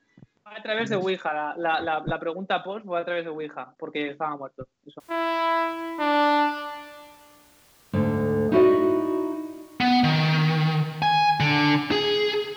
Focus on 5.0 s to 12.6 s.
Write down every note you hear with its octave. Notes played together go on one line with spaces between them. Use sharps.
E4
D4
D2 G#2 D3
D#4 E4 F#4 A#4 D5 D#5
B3
D#3
G#5
D3
G#4